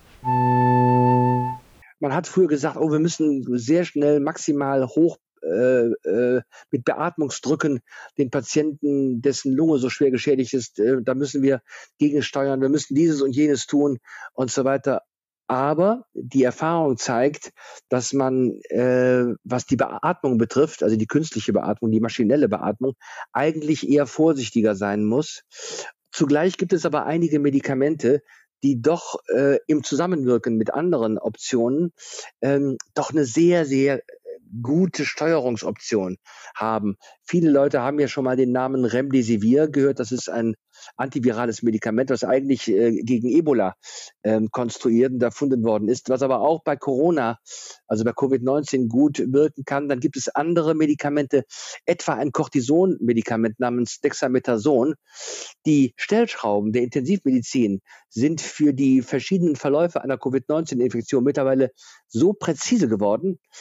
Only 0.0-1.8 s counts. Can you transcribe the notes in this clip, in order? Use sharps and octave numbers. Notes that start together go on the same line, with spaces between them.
B2 A5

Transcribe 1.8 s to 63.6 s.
man hat früher gesagt, oh, wir müssen sehr schnell maximal hoch äh, äh, mit Beatmungsdrücken den Patienten, dessen Lunge so schwer geschädigt ist, äh, da müssen wir gegensteuern, wir müssen dieses und jenes tun und so weiter. Aber die Erfahrung zeigt, dass man, äh, was die Beatmung betrifft, also die künstliche Beatmung, die maschinelle Beatmung, eigentlich eher vorsichtiger sein muss. Zugleich gibt es aber einige Medikamente, die doch äh, im Zusammenwirken mit anderen Optionen ähm, doch eine sehr, sehr gute Steuerungsoption haben. Viele Leute haben ja schon mal den Namen Remdesivir gehört. Das ist ein antivirales Medikament, das eigentlich äh, gegen Ebola ähm, konstruiert und erfunden worden ist, was aber auch bei Corona, also bei Covid-19 gut wirken kann. Dann gibt es andere Medikamente, etwa ein Cortison-Medikament namens Dexamethason. Die Stellschrauben der Intensivmedizin sind für die verschiedenen Verläufe einer Covid-19-Infektion mittlerweile so präzise geworden,